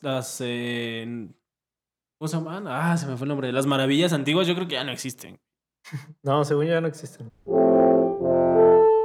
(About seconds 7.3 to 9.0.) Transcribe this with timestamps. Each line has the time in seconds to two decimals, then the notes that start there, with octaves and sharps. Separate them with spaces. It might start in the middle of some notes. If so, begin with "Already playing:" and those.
7.47 A2 F3 A3 C4 G4
8.19 F2 C3 F3
8.54 A4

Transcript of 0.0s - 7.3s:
las eh, ¿Cómo se llaman? Ah, se me fue el nombre. Las maravillas antiguas, yo creo que ya no existen. No, según yo ya no existen.